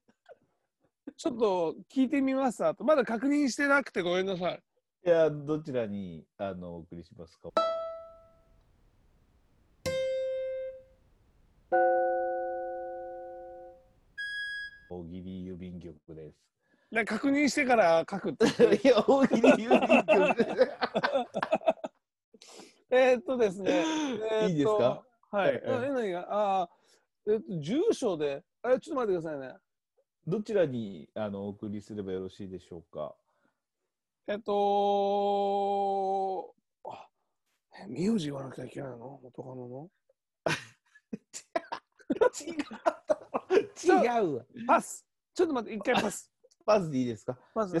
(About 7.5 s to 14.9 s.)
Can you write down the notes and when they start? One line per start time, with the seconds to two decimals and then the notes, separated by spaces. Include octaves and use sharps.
7.57 E5
9.86 C5
11.72 F4 C5 F#5 F#6
14.18 G#6